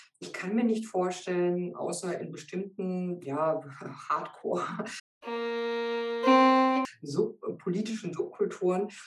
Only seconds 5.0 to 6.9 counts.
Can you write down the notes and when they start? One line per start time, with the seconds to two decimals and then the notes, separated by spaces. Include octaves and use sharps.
5.25 A#3
6.24 C4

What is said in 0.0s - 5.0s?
Ich kann mir nicht vorstellen, außer in bestimmten, ja, hardcore